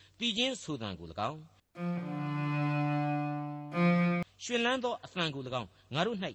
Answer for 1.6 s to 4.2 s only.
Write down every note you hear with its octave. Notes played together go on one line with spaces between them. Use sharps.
F3
D3
F3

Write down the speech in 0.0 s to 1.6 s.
တီချင်းဆိုတံကို၎င်း